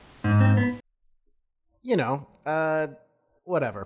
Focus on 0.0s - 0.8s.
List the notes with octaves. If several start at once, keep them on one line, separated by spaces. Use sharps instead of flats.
G#2
C4
B3